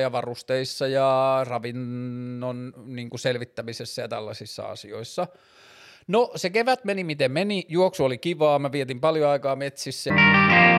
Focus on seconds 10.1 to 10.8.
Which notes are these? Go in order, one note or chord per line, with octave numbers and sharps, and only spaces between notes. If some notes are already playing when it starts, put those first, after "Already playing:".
Already playing: G2 D#3 G3
A#4
G4
F2 F3 A#3 G4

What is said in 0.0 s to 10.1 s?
ja varusteissa ja ravinnon niin kuin selvittämisessä ja tällaisissa asioissa. No se kevät meni miten meni, juoksu oli kivaa, mä vietin paljon aikaa metsissä